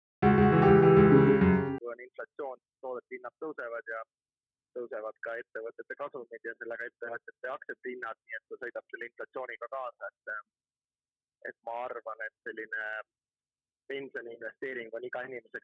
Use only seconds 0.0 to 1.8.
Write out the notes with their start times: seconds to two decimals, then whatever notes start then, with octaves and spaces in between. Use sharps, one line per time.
0.22 C#2 F#4
0.38 C#2 F#4
0.52 E3
0.62 G4
0.67 C#2
0.82 E3 G4
0.97 C#2
1.12 C#3
1.27 C#3
1.41 F#2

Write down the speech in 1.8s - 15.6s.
kui on inflatsioon, toodete hinnad tõusevad ja tõusevad ka ettevõtete kasumid ja sellega ettevõtete aktsiate hinnad, nii et ta sõidab selle inflatsiooniga kaasa, et et ma arvan, et selline pensioni investeering on iga inimese